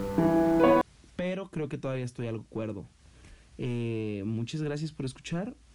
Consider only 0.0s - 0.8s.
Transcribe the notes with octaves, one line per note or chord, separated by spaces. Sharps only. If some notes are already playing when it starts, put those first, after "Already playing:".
Already playing: G2 B4
E3
B4
B3 C#5